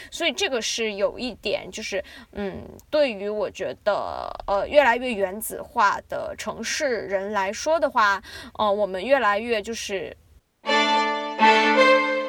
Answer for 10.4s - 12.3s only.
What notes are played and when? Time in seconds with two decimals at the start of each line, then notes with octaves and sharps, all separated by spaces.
10.66 A3 D4 A4 D5
11.39 A3 D4 A4
11.76 C5